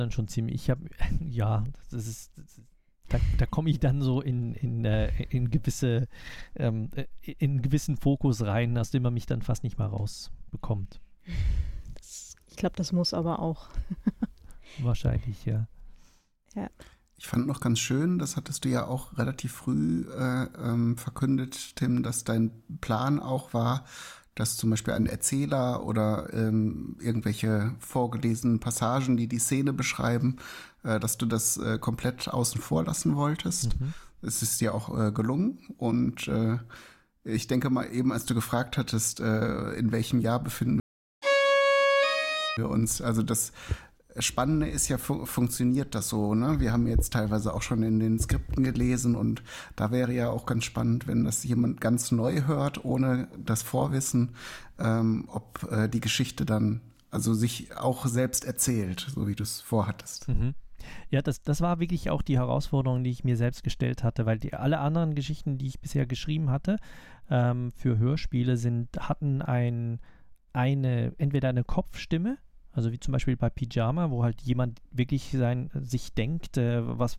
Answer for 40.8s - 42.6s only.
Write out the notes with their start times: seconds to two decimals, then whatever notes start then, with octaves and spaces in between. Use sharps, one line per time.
41.23 C#5
42.03 D#5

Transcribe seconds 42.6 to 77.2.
wir uns, also das Spannende ist ja, fu funktioniert das so, ne? Wir haben jetzt teilweise auch schon in den Skripten gelesen und da wäre ja auch ganz spannend, wenn das jemand ganz neu hört, ohne das Vorwissen, ähm, ob äh, die Geschichte dann also sich auch selbst erzählt, so wie du es vorhattest. Mhm. Ja, das, das war wirklich auch die Herausforderung, die ich mir selbst gestellt hatte, weil die alle anderen Geschichten, die ich bisher geschrieben hatte, ähm, für Hörspiele sind, hatten ein, eine, entweder eine Kopfstimme, Also wie zum Beispiel bei Pyjama, wo halt jemand wirklich sein, sich denkt, äh, was,